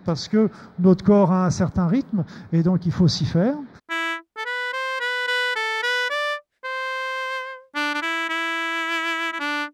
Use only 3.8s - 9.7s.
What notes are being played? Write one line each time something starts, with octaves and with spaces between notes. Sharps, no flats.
E4
A4
B4
C5
B4
B4
A4
B4
D5
C5
D4
D4
E4
E4
E4
D4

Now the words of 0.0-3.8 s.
parce que notre corps a un certain rythme et donc il faut s'y faire.